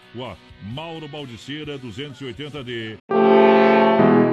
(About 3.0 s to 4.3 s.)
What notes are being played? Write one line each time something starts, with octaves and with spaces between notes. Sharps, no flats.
C#3 F3 A3 G4
B2 E3 G#3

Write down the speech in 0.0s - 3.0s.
rua Mauro Baldiceira, 280D.